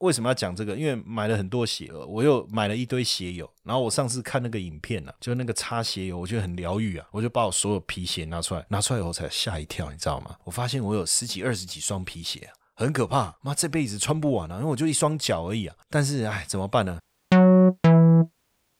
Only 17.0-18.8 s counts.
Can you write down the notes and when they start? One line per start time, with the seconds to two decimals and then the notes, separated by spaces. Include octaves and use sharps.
17.32 F#3
17.84 E3